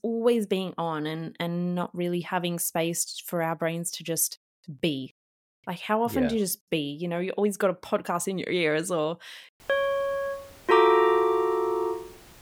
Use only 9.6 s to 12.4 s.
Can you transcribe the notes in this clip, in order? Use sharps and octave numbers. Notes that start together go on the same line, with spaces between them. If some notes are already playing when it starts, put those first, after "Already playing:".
C#5
F4 F#4 A4 A#5 D6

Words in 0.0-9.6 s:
always being on and, and not really having space for our brains to just be. Like, how often yeah. do you just be? You know, you always got a podcast in your ears or